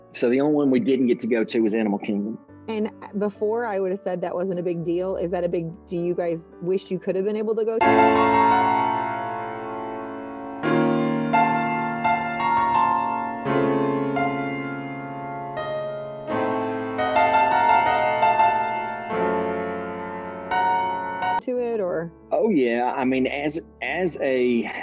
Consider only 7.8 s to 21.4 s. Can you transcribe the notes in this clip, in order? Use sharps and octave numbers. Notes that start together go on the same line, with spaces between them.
A2 A3 C#4 F4 F5 A5
F5 A5
A#5 C#6
A#5 C#6
F#5 A#5
D#3 A#3 C#4 F4
F5 A5
F5 A5
A#5 C#6
A#5 C#6
A5 C6
C#3 A3 C4 F4
F5
D#5
A2 A3 C4 D#4
D#5 F#5
F5 A5
F5 A5
F#5 A#5
F5 A5
D#5 F#5
F5 A5
F5 A5
F#2 F3 A3
F#5 A#5
F#5 A#5